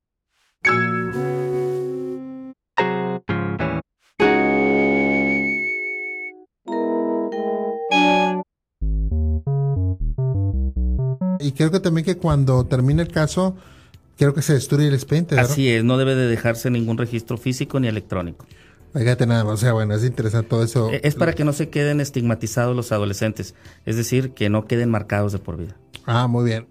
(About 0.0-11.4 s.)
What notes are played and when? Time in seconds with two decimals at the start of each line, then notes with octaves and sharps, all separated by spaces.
0.65 A#2 F3 F#4 E6 G#6 C#7
1.12 C#3 B3 F#4
1.79 C4
2.78 C3 F#3 F#4 G#4 C5 A#5
3.29 G#2 C#3 F3
3.59 D#2 A2 E3 G3 C#4
4.20 C#2 D#4 F#4 G#4 C#7
6.68 G#3 B3 E4 A#4 A#5
7.32 G#3 A3 E4 A#4 G5
7.91 F#3 D4 D5 G#5 A5
8.81 G#1
9.11 D#2
9.47 C#3
9.76 F#2
10.00 D#1
10.18 C3
10.34 G2
10.53 C2
10.76 B1
10.98 C3
11.21 F#3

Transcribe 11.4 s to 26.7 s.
Y creo que también que cuando termine el caso, Quiero que se destruya el expediente. ¿verdad? Así es, no debe de dejarse ningún registro físico ni electrónico. Fíjate nada más, o sea, bueno, es interesante todo eso. Es para que no se queden estigmatizados los adolescentes, es decir, que no queden marcados de por vida. Ah, muy bien.